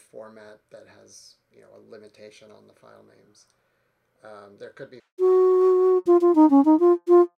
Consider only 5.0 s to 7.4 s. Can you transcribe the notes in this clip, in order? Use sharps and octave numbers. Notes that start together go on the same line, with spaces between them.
F#4
F4
F4
D#4
C#4
D#4
F4
F4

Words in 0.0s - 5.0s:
format that has you know a limitation on the file names. Um, there could be